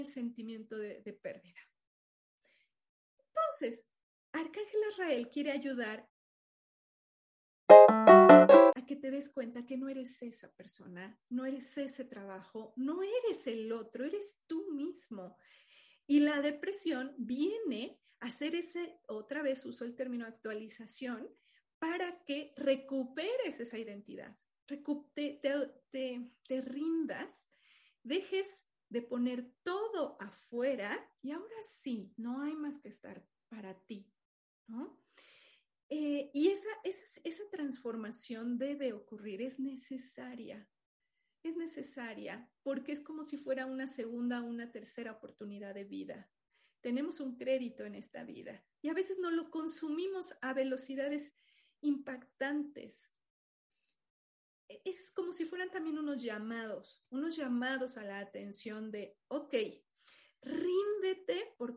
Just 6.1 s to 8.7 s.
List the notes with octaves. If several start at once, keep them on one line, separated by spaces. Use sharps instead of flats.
G#4 C5 D#5
A3
G3 F#4 E5
F#3 D4 A4 C5 E5
E4 G4 C5 C#5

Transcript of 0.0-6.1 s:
el sentimiento de, de pérdida. Entonces, Arcángel Israel quiere ayudar